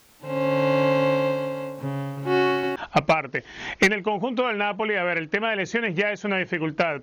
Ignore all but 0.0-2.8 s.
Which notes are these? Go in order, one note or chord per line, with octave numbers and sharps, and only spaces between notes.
D3 C#4 C5
C#3
C#4 F#4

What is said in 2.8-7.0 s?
aparte. En el conjunto del Napoli, a ver, el tema de lesiones ya es una dificultad,